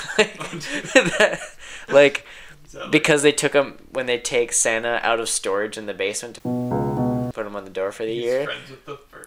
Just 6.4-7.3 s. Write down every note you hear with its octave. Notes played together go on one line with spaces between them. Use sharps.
B2
C#2
B2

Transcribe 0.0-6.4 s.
like, that- like because they took him when they take Santa out of storage in the basement to